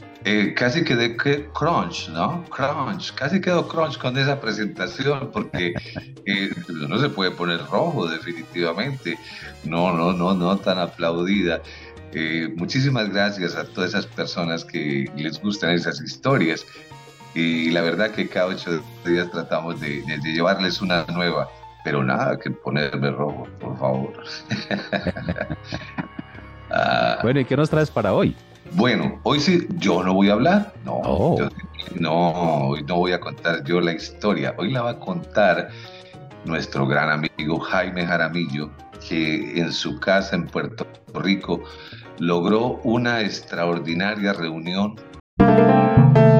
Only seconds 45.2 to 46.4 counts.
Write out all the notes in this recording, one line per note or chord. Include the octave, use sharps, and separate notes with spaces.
C3 G3 A#3 D4
A3
A#3
C4
C3 D#3 A#3
A3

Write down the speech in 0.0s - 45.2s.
Eh, casi quedé que crunch, ¿no? Crunch, casi quedó crunch con esa presentación porque eh, no se puede poner rojo definitivamente, no, no, no, no tan aplaudida. Eh, muchísimas gracias a todas esas personas que les gustan esas historias y la verdad que cada ocho días tratamos de, de llevarles una nueva, pero nada que ponerme rojo, por favor. ah, bueno, ¿y qué nos traes para hoy? Bueno, hoy sí, yo no voy a hablar, no, Oh. yo- no, hoy no voy a contar yo la historia, hoy la va a contar nuestro gran amigo Jaime Jaramillo, que en su casa en Puerto Rico logró una extraordinaria reunión